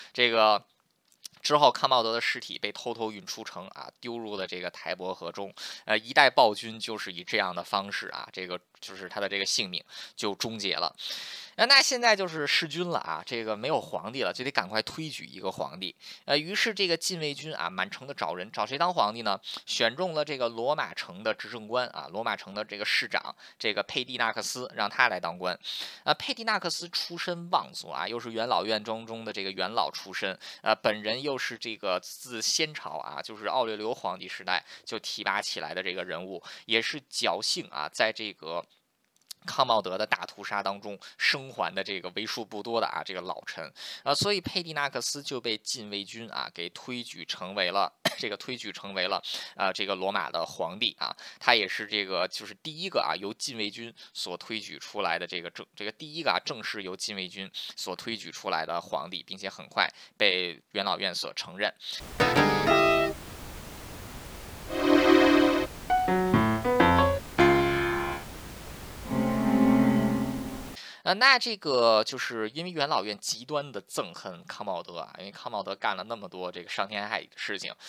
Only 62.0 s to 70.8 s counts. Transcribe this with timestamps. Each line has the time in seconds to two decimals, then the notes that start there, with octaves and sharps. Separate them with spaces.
62.20 B2 B3 D#4 F4 A4 E5
62.36 D3 G3 G#3 D#4 G#4
62.67 E4 F4 G4 D#5 E5
64.66 D4 E4 F#4 C5 D#5
65.90 F#5
66.08 F#3
66.33 A2
66.65 B3
66.80 F2
66.98 C#5
67.38 C#2 F4 C7
69.07 C3 G#3 A3 C4 C#4